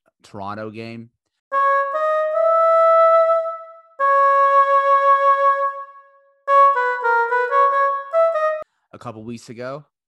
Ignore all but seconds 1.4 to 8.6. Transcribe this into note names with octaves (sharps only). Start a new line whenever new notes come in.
C#5
D#5
E5
C#5
C#5
B4
A#4
B4
C#5
C#5
E5
D#5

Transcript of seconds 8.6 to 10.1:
a couple weeks ago.